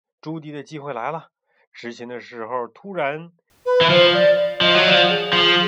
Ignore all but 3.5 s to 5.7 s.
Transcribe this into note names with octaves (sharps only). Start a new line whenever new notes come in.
B4
E3
F3 C5
D5
F3 D#5
F#3
F3 D5
G#4
F3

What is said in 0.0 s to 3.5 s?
朱迪的机会来了。执勤的时候，突然。